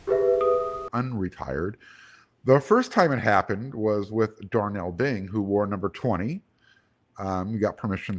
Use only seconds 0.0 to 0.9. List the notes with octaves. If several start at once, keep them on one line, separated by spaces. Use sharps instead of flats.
G4 G#4 B4 E5
D#6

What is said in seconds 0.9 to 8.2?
unretired. The first time it happened was with Darnell Bing, who wore number 20. Um, we got permission